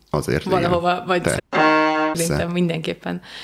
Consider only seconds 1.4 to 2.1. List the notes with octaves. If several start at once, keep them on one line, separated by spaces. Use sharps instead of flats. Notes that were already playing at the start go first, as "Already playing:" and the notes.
D#3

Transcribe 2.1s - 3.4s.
szerintem mindenképpen